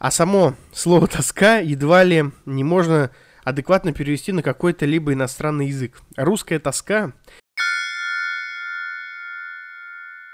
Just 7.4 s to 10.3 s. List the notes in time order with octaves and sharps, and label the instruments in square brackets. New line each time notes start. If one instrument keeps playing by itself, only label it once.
[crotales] F6 F#6 A6 C7 C#7